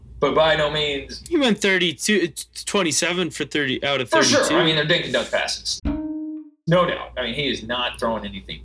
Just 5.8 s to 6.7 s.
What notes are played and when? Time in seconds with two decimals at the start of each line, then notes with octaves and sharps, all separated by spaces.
5.85 D4 D#4